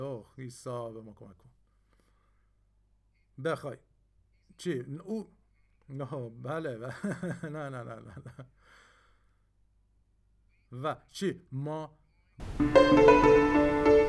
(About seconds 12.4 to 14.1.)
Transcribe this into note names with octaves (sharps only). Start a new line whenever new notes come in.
D3
C5
D3
A4
B4
D3 A4
D4
D4 A4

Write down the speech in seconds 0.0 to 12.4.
اوه ایسا به ما کمک کن. بخوای. چی؟ او؟ نه بله, نه نه نه نه و چی؟ ما